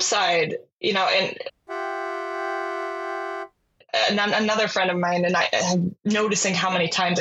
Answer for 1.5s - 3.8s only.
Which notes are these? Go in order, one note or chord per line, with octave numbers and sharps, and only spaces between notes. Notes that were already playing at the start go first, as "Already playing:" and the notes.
F4 G4 E5 F#5 G5